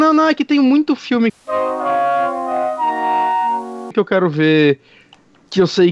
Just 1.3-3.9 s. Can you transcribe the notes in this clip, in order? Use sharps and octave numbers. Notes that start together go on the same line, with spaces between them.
C4 D#4 F#4 C5 D#5
C#5 F5
C4 F4
D#5 F#5
A#3 D#4 F#4 F#5 A#5
A#3 C#4 F#4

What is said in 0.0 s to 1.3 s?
não, não, é que tem muito filme